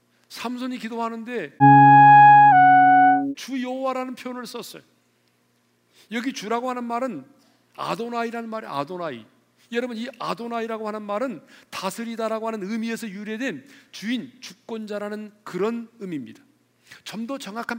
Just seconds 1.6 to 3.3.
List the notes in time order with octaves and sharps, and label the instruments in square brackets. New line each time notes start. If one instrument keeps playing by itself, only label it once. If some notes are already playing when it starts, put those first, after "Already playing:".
Already playing: [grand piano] C#3 [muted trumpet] G#5
[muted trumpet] F#5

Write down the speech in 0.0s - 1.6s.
삼손이 기도하는데